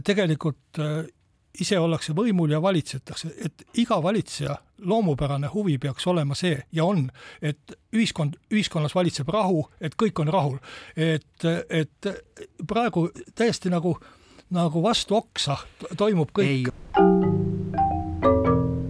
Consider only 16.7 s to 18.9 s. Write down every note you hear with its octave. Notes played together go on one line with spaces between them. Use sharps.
F#3 E4 G4 G5 G#5
G#2 D#3
E2 G5
F2
E2 G#2 C4 A4 C#5 D6
B2 E3 C4 A#4 D6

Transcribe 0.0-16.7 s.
tegelikult ise ollakse võimul ja valitsetakse, et iga valitseja loomupärane huvi peaks olema see ja on, et ühiskond, ühiskonnas valitseb rahu, et kõik on rahul. et, et praegu täiesti nagu nagu vastu oksa toimub kõik ei